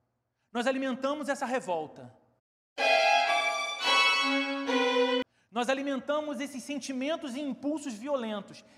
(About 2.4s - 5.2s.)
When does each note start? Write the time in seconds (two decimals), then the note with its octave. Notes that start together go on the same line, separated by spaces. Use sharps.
2.77 E5 F5 G5 G#5
3.27 D6
3.80 B5 C#6 E6 F#6
4.22 C#4
4.66 C4 B4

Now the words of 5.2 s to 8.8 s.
Nós alimentamos esses sentimentos e impulsos violentos.